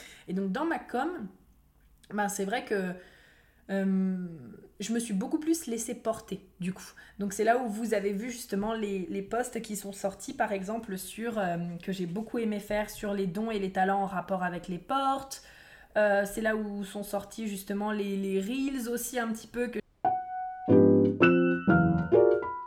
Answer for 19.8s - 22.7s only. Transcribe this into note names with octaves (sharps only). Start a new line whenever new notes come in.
F#5
G#2 F3 B3 C#4 D4 G4
F3 C4 E6 F#6 E7
F#1 E2 F5 F6
F4 F#4 G#4 A#4 D5
B5